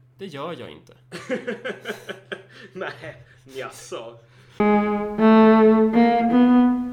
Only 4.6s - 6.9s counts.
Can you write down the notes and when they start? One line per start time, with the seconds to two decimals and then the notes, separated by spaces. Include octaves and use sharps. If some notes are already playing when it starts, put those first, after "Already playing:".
Already playing: G#3
5.19 A3
5.94 A#3
6.32 B3